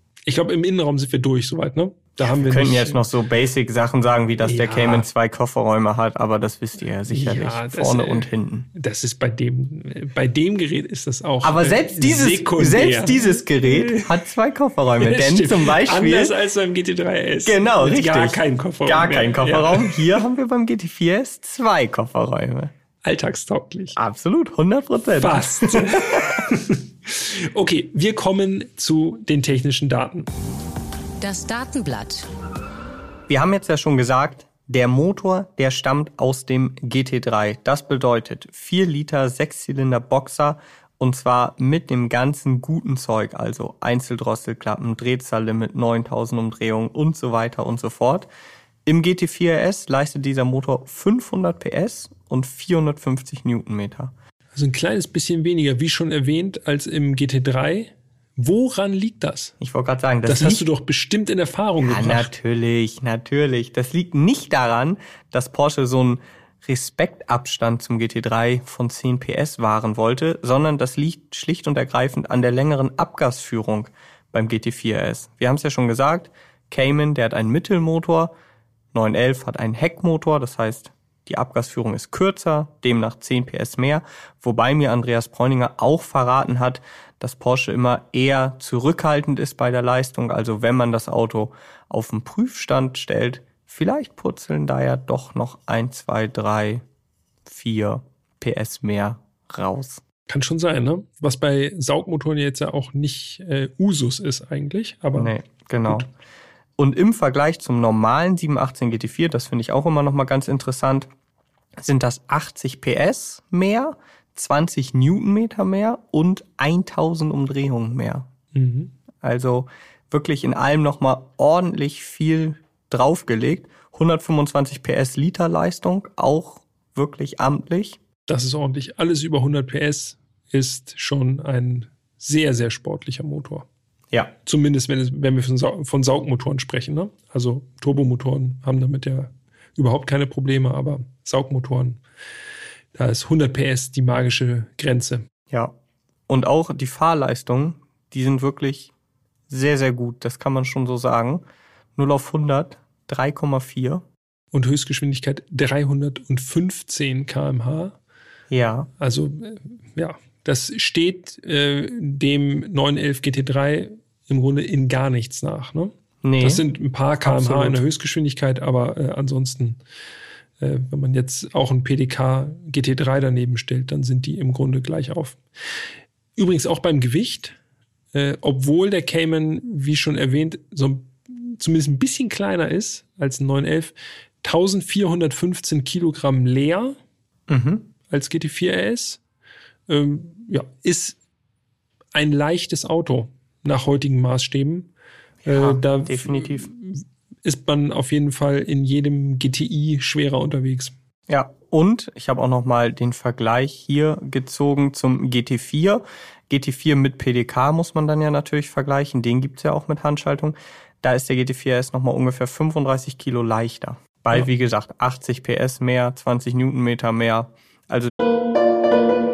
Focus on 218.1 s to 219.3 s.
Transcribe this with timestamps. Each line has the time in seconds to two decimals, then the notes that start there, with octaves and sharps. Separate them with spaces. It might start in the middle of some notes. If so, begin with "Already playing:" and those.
218.19 A#3 B4
218.55 F4 D5
218.84 D5
218.91 A#3 B4
219.09 B4